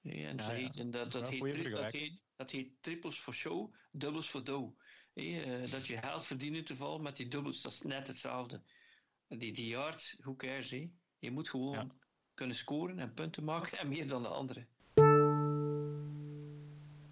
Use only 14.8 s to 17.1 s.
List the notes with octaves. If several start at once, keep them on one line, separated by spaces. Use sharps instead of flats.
D3 A4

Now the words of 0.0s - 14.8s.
En, ja, ja. en dat, dat, heet, dat, heet, dat heet triples for show, dubbels for dough. Uh, dat je geld verdient in geval met die dubbels, dat is net hetzelfde. Die, die yards, hoe cares, he? Je moet gewoon kunnen scoren en punten maken en meer dan de anderen.